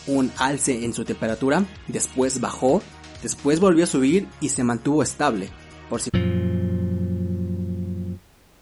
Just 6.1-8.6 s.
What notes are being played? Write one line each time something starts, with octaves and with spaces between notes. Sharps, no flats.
F#2 A#2 F3